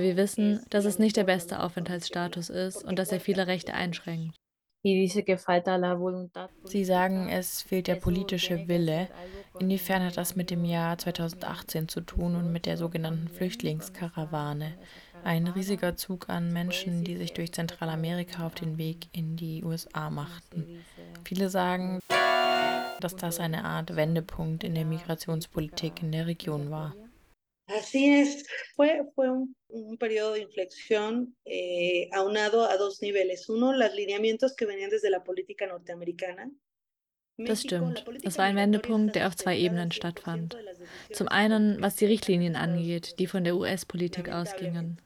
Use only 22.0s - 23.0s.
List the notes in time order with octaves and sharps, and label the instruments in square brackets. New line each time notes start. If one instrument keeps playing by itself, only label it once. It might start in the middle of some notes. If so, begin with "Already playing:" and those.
[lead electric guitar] B3 E5 [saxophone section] F#4 [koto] B4 C#5 D5 [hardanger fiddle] F5